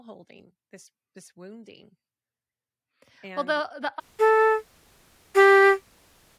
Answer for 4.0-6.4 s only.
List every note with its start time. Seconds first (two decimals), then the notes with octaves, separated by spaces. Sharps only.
4.19 A4
5.35 G4